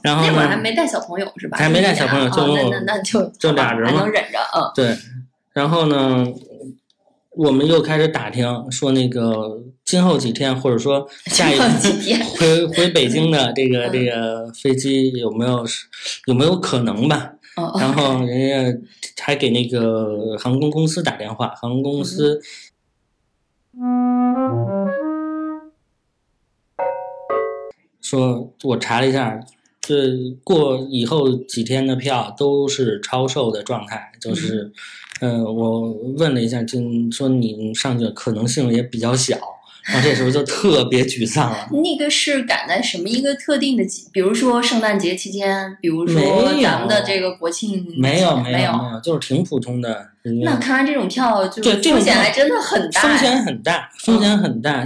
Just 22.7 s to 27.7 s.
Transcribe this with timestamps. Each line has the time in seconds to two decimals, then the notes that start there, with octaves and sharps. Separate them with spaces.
23.76 B3
24.33 C4
24.49 A#2
24.65 G3
24.85 C#5
24.99 D#4
26.79 C5 C#5 F#5 G#5 A#5
27.30 G4 A4 C#5 F5